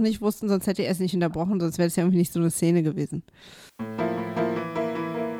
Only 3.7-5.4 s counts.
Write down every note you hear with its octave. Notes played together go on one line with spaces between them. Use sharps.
A2
F3 A#3 E4
A2
F3 A#3 E4
E3
A#3 E4
E3
A#3 E4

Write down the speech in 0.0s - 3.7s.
nicht wussten, sonst hätte er es nicht unterbrochen, sonst wäre es ja irgendwie nicht so eine Szene gewesen.